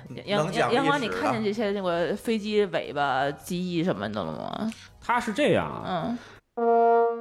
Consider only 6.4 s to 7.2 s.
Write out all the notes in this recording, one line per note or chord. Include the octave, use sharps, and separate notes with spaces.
A#3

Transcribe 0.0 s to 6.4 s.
杨能讲杨阳光，你？看见这些那个飞机尾巴、机翼什么的了吗？他是这样啊，嗯，